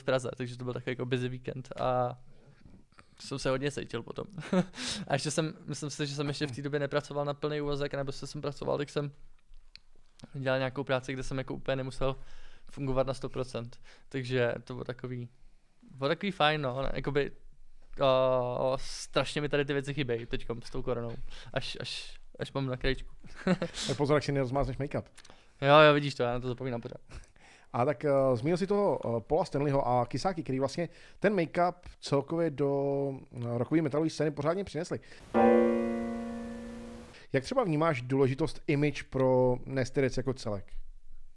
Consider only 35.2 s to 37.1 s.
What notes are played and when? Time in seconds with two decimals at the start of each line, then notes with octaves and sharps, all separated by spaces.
35.34 A#3 F4 B4 C#5 D5 G5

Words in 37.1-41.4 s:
Jak třeba vnímáš důležitost image pro Nestyrec jako celek?